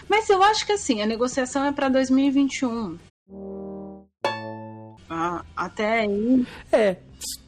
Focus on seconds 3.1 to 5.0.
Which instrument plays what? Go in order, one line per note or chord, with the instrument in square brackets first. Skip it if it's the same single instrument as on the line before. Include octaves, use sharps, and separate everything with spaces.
[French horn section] D#2 G3
[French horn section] A2 [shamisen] C#5 [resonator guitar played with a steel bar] A5